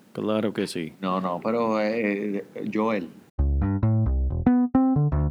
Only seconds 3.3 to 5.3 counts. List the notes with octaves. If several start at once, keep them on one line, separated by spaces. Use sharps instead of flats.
C#2
G2
A2
C2
E1
B3
C4
D3
D2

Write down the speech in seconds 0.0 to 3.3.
Claro que sí. No, no, pero eh, Joel,